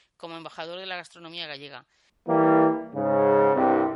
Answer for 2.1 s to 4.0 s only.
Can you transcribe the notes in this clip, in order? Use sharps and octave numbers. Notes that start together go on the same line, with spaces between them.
E3 G3 A#3
G#2 C#3
C2 G2 C3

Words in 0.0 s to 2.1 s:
como embajador de la gastronomía gallega